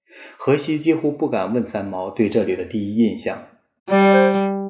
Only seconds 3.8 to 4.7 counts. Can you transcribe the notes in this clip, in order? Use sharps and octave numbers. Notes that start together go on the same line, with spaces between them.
G3 D5
D5
C5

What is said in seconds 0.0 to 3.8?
荷西几乎不敢问三毛对这里的第一印象，